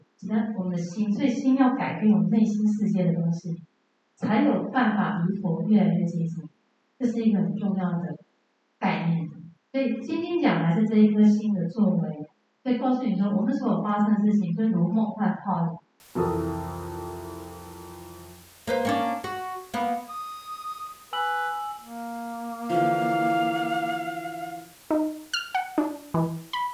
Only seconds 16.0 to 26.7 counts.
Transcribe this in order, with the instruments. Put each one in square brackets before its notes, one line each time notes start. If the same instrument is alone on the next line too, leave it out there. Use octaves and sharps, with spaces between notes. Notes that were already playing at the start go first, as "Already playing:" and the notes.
[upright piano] C2 F2 E3 A4 A#4 D#6
[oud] A#3 B4 C5
A#3 C#4 D4
F#4
A#3 B3
[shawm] D#6
[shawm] B4 [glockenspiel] G#5 E6 F#7
[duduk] A#3
[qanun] D3 E3 F3 [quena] F5
[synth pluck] D#4
F6
F#5
D4
E3
B5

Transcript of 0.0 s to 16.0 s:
只能我们的心，所以心要改变我们内心世界的东西，才有办法离佛越来越接近。这是一个很重要的概念，所以今天讲的是这一颗心的作为，所以告诉你说，我们所有发生的事情，就如梦幻泡影，